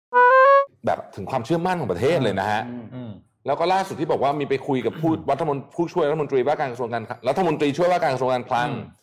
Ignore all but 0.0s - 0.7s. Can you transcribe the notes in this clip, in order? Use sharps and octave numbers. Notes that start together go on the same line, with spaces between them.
B4
C5
C#5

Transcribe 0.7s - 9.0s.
แบบถึงความเชื่อมั่นของประเทศเลยนะฮะอืมอืมแล้วก็ล่าสุดที่บอกว่ามีไปคุยกับผู้รัฐมนตรีผู้ช่วยรัฐมนตรีว่าการกระทรวงการคลังรัฐมนตรีช่วยว่าการกระทรวงการคลังอืม